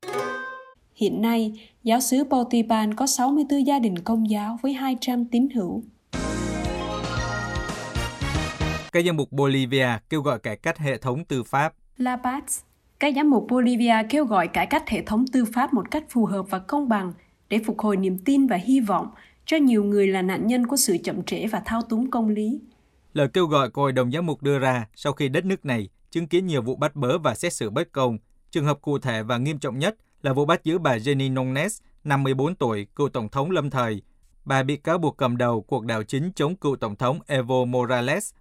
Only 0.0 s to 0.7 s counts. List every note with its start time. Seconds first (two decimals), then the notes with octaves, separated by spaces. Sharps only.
0.03 F#4
0.08 G#4
0.13 B3
0.18 C5